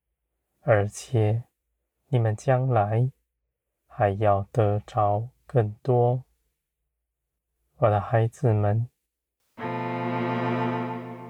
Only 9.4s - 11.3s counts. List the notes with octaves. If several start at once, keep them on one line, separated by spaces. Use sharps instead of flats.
B2 F3 A3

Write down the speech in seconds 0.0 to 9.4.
而且你们将来还要得着更多。我的孩子们，